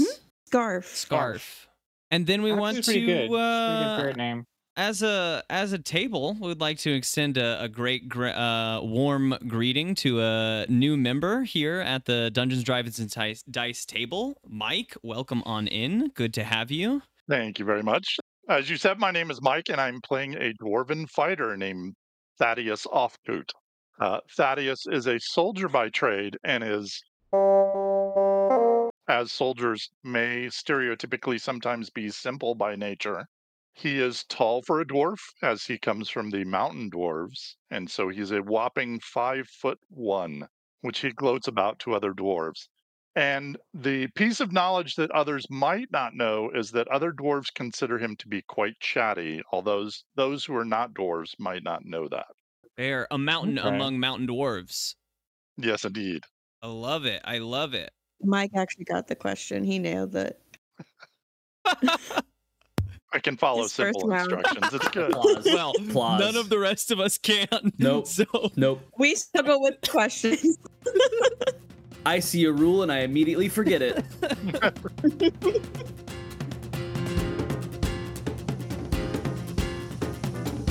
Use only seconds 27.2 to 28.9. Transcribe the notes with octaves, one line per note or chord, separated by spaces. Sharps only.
G3
G3
G3
C4
A#3